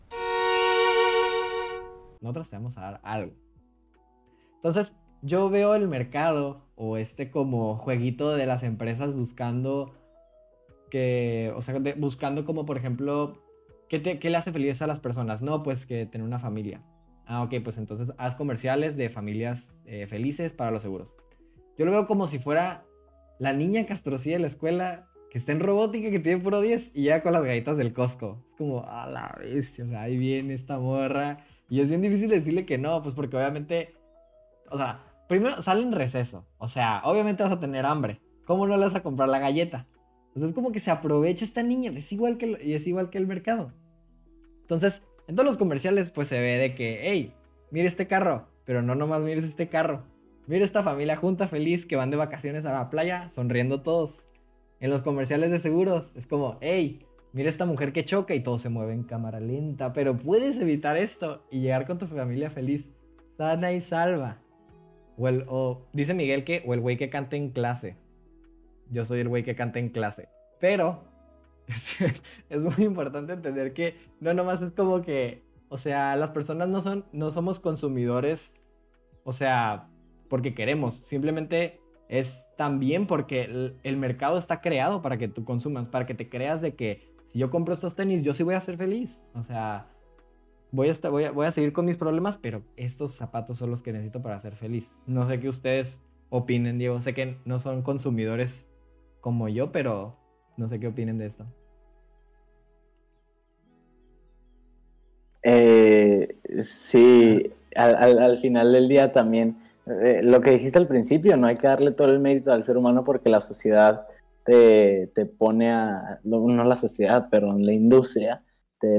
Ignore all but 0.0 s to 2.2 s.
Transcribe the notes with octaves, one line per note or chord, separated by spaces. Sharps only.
F#4 A#4